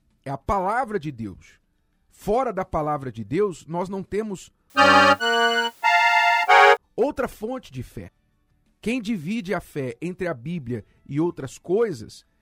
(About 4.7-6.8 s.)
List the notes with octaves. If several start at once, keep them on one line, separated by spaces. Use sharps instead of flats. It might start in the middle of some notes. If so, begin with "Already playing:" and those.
G2 C#4 D5 D#6 F6 G6
A#3 F#6
F5 A5 A#5
G#4 A#4 C#5 F#5 G5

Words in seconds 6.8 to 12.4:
outra fonte de fé. Quem divide a fé entre a Bíblia e outras coisas